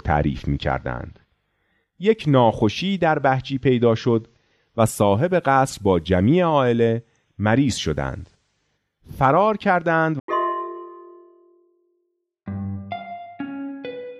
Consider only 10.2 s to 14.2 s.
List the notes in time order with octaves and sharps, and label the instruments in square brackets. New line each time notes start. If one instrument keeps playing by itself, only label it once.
[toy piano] F4 G4 A4 D#5 E5 C6
[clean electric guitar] G2
F5
C#4
B4